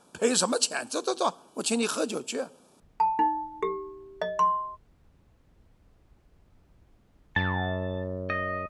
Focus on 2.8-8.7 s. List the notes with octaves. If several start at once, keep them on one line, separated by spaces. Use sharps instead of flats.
A5
D#4
G4
D#5
C6
F#2 A5
D#5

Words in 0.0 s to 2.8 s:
赔什么钱？走走走，我请你喝酒去。”